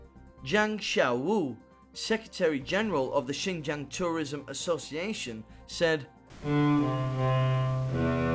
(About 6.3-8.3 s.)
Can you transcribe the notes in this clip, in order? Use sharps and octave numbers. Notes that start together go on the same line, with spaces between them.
D3
C3
C3
E2 E3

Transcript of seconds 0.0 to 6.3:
Zhang Xiaowu, Secretary General of the Xinjiang Tourism Association, said